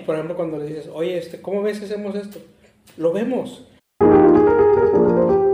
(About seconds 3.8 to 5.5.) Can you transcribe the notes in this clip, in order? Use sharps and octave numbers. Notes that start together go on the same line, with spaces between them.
F3 A#3 D#4 G#4
G4
F4
G#4
A#4
G#4
G4
A#4
G#4
F3 A#3 D4 G#4
A#4
C5
G4